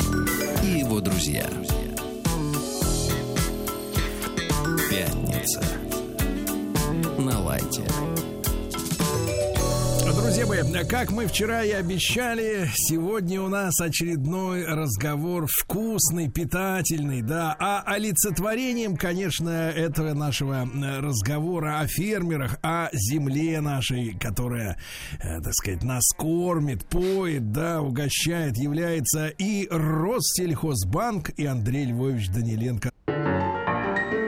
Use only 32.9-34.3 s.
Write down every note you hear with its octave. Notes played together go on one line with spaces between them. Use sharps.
D3
F#2
A5
A#4
A#1
G3
A#6
A3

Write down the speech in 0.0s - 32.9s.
и его друзья. Пятница. На лайте. Друзья мои, как мы вчера и обещали, сегодня у нас очередной разговор вкусный, питательный, да, а олицетворением, конечно, этого нашего э, разговора о фермерах, о земле нашей, которая, э, так сказать, нас кормит, поет, да, угощает, является и Россельхозбанк, и Андрей Львович Даниленко.